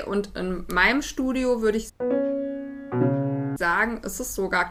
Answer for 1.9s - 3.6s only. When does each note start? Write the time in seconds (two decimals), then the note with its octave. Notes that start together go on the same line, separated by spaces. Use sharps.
2.00 B3
2.10 C#4
2.92 B2
3.01 C#3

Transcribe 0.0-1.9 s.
Und in meinem Studio würde ich